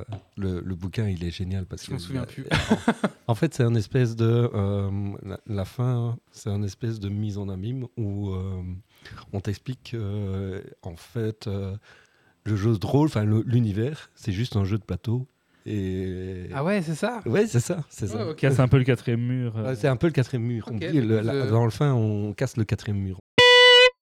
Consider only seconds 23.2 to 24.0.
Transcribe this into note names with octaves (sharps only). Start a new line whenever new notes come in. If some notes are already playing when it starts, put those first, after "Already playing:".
B4